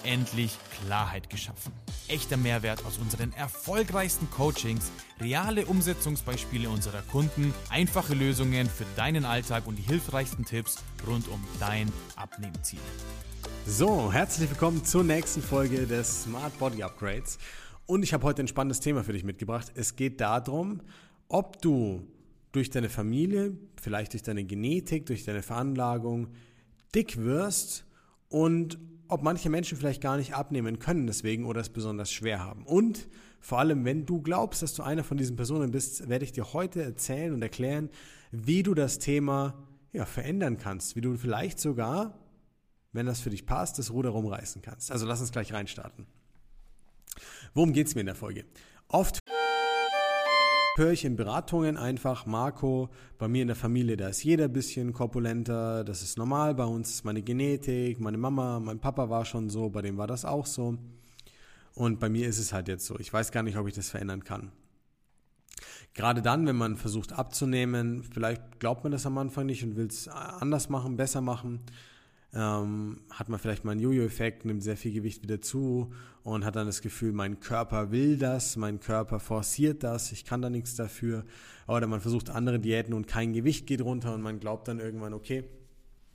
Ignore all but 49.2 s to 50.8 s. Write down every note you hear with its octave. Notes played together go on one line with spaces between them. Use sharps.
A#4 G5
D5
C6